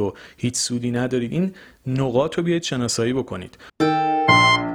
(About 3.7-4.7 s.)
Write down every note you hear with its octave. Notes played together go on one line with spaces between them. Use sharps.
D#3 A4 G5
A#1 C6